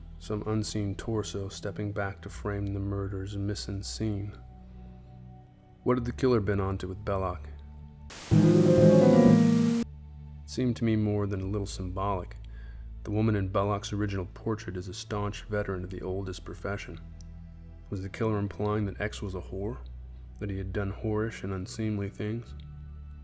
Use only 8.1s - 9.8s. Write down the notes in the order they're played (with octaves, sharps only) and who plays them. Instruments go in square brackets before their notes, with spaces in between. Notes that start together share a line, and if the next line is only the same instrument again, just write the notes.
[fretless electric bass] A2 E3 G#3 [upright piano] D#3
[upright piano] F3
F#3
C4
[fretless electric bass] A2 E3 G#3 [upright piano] C4
[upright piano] C#4
B3
A#3
[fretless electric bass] A2 E3 G#3